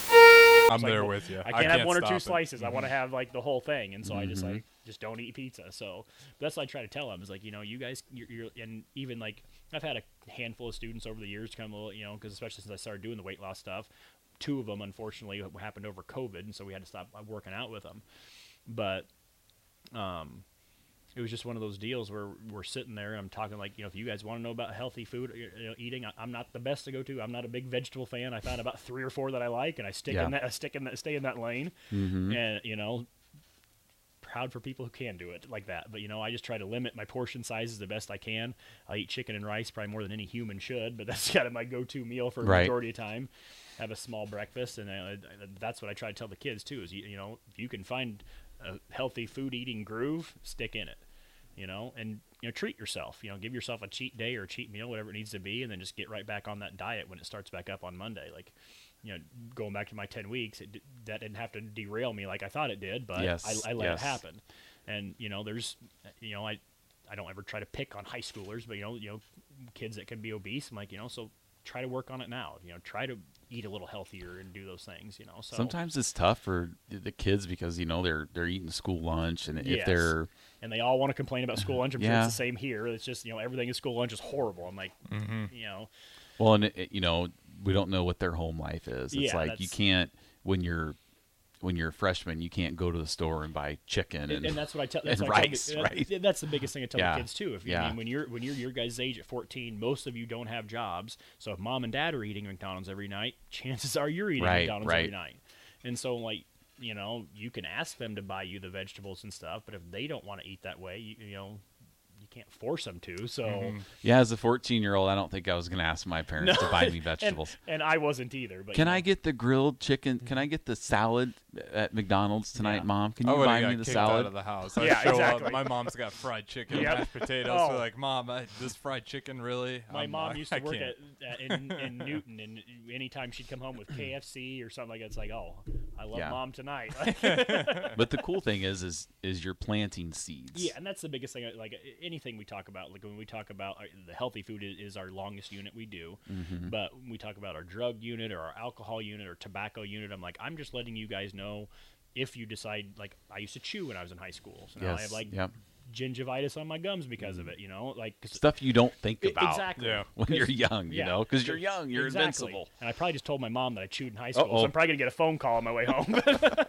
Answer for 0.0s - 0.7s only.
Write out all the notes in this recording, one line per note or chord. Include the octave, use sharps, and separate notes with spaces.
A#4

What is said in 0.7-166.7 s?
I'm just, there one- with you. I I can't have can't one or two it. slices. I want to have like the whole thing, and so I just Mm-hmm. like just don't eat pizza. So that's what I try to tell them is like you know you guys you're, you're and even like I've had a handful of students over the years come a little you know because especially since I started doing the weight loss stuff. Two of them, unfortunately, happened over COVID, and so we had to stop working out with them. But um, it was just one of those deals where we're sitting there and I'm talking like, you know, if you guys want to know about healthy food you know, eating, I, I'm not the best to go to. I'm not a big vegetable fan. I found about three or four that I like, and I stick Yeah. in that, I stick in that, stay in that lane, and you know, proud for people who can do it like that. But you know, I just try to limit my portion sizes the best I can. I eat chicken and rice probably more than any human should, but that's kind of my go-to meal for the Right. majority of time. Have a small breakfast, and uh, that's what I try to tell the kids too. Is you, you know, if you can find a healthy food eating groove, stick in it. You know, and you know, treat yourself. You know, give yourself a cheat day or a cheat meal, whatever it needs to be, and then just get right back on that diet when it starts back up on Monday. Like, you know, going back to my ten weeks, it, that didn't have to derail me like I thought it did, but Yes, I, I let yes. it happen. And you know, there's, you know, I, I don't ever try to pick on high schoolers, but you know, you know, kids that can be obese. I'm like, you know, so try to work on it now. You know, try to eat a little healthier and do those things. You know, so Sometimes it's tough for the kids because you know they're they're eating school lunch, and if Yes. they're and they all want to complain about school lunch. I'm sure Yeah. it's the same here. It's just you know everything in school lunch is horrible. I'm like, mm-hmm. you know, well, and it, you know we don't know what their home life is. It's Yeah, like you can't when you're when you're a freshman, you can't go to the store and buy chicken and, and, and that's what I tell. That's and tell rice, the- right? That's the biggest thing I tell Yeah. the kids too. If you, Yeah. I mean, when you're when you're your guys' age at 14, most of you don't have jobs. So if mom and dad are eating McDonald's every night, chances are you're eating Right, McDonald's right. every night. And so like you know, you can ask them to buy you the vegetables and stuff, but if they don't want to eat that way, you, you know, you can't force them to. So. Mm-hmm. Yeah, as a 14 year old, I don't think I was going to ask my parents to buy me vegetables. and I wasn't either. But Can you I get the grilled chicken? Can I get the salad at McDonald's tonight, Yeah. Mom? Can you buy me the salad out of the house. I Yeah, show exactly. up. My mom's got fried chicken, Yep. mashed potatoes. Oh. We're like, Mom, I, this fried chicken really? My I'm mom like, used to I work at, at in, in Newton, and anytime she'd come home with KFC or something like that, it's like, oh, I love Yeah. mom tonight. but the cool thing is, is is you're planting seeds. Yeah, and that's the biggest thing. Like anything we talk about, like when we talk about uh, the healthy food is, is our longest unit we do, Mm-hmm. but when we talk about our drug unit or our alcohol unit or tobacco unit, I'm like, I'm just letting you guys know if you decide. Like I used to chew when I was in high school, so now I Yes. have like Yep. Gingivitis on my gums because of it. You know, like Stuff you don't think about exactly Yeah. when you're young, you yeah. know, because you're young, you're Exactly. invincible. And I probably just told my mom that I chewed in high school, Uh-oh. so I'm probably gonna get a phone call on my way home.